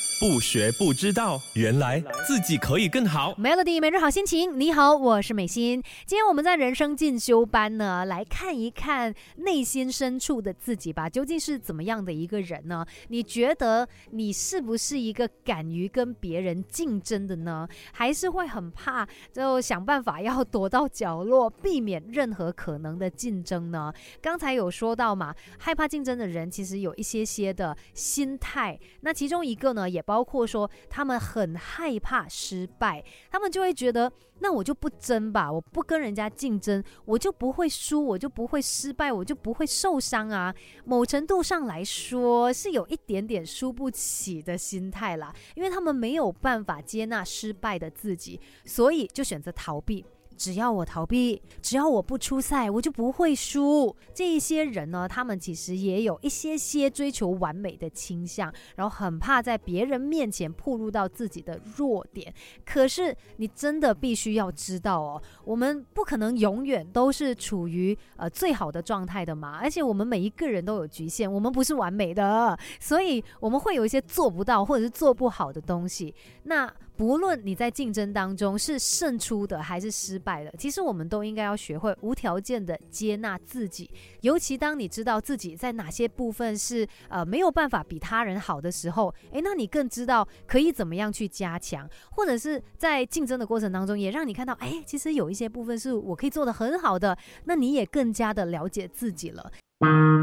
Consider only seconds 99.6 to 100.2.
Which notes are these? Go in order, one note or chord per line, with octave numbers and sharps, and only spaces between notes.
D#3